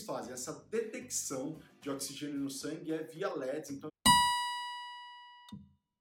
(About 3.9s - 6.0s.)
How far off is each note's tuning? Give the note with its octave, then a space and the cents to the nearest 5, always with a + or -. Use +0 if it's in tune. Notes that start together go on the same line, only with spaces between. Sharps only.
B5 -25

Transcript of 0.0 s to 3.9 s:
fazem? Essa detecção de oxigênio no sangue é via LEDs, então